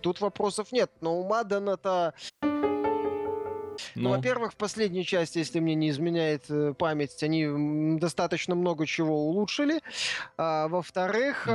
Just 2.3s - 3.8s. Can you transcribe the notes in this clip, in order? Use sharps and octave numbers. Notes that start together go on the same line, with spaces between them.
D4
G#4
A4
G#4
A4
A4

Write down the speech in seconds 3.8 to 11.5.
Ну, ну, во-первых, в последней части, если мне не изменяет э, память, они достаточно много чего улучшили. А, во-вторых, угу.